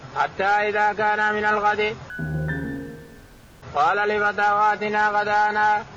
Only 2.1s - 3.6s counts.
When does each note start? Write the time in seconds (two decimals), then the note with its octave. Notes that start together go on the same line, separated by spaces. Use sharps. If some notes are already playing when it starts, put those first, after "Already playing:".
Already playing: F#6 G#6
2.19 D#2
2.33 F3
2.48 C#3 G6 A6
2.63 A#3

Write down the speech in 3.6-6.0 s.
قال لفتاواتنا غدانا.